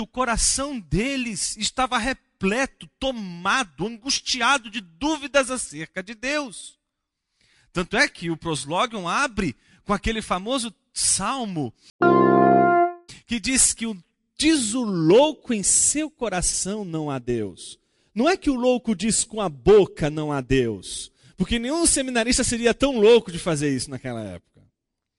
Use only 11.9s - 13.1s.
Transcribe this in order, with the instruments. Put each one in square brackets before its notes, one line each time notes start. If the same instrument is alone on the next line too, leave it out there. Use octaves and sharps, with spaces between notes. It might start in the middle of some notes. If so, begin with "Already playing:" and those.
[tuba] C2 [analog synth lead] F4